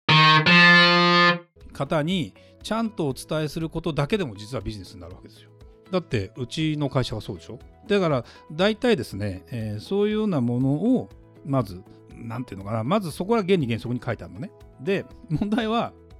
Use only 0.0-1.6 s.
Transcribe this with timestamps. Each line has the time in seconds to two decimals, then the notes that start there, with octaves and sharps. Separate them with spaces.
0.09 D#3
0.47 F3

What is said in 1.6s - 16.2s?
方にちゃんとお伝えすることだけでも実はビジネスになるわけですよ。だってうちの会社はそうでしょ？だから大体ですね、えー、そういうようなものをまず何て言うのかなまずそこは原理原則に書いてあるのね。で問題は